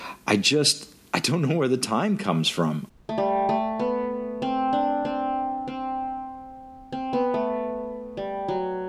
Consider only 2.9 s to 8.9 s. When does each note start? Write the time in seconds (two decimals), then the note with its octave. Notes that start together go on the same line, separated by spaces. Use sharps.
3.09 A3
3.18 G3
3.49 A3
3.79 B3
4.42 C4
4.73 D4
5.05 C4
5.68 C4
6.92 C4
7.13 B3
7.34 A3
8.17 G3
8.48 F#3